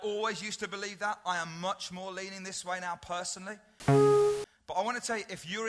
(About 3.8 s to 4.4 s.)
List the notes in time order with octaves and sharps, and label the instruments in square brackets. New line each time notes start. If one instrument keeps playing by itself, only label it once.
[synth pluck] C#3 [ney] G#4